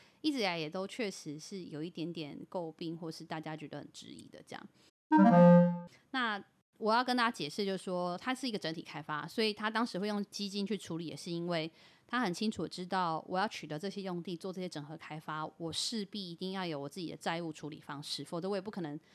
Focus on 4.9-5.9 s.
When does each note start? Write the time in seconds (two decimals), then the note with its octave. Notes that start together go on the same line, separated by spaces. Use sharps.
5.12 D#4
5.18 G3
5.24 A#3
5.31 F3